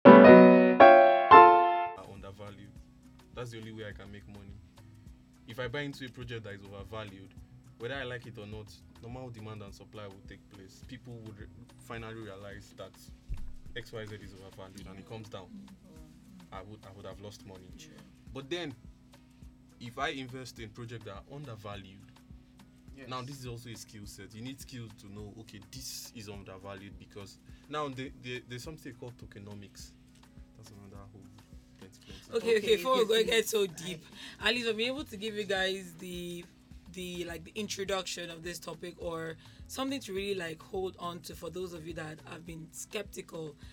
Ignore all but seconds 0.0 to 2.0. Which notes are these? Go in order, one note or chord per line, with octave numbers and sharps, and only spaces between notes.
G3 A3 B3 C#4
F#3 B3 D#5
F4 C#5 E5 G5
F4 A4 A5 C6